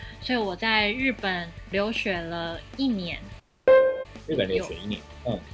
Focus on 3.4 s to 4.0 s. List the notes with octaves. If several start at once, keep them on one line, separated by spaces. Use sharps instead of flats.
C5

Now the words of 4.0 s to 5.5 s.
日本留学一年，嗯，